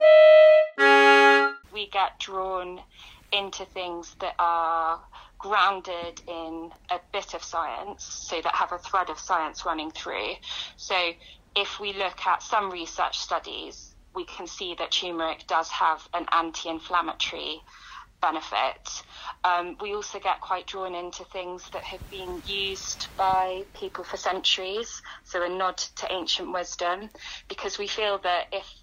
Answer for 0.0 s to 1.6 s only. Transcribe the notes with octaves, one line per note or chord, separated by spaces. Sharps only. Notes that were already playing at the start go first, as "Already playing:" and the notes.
D#5 E5
C#4 G#4 F6